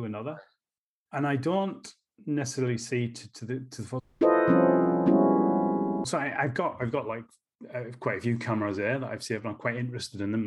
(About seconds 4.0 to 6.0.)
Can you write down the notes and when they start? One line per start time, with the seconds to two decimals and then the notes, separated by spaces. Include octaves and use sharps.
4.21 E4 F4 A4 B4 C5 D#5
4.48 F3 G3 C4 C#4 F4
5.06 G3 G#3 B3 C#4 E4 F#4